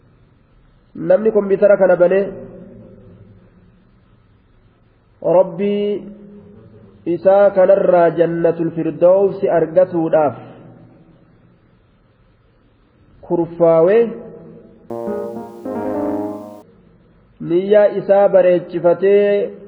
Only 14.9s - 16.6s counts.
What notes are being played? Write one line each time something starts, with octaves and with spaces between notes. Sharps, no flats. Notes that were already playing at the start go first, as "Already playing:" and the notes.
Already playing: A#2
G#3
A#3
G#2 C4
A#3
C4
D4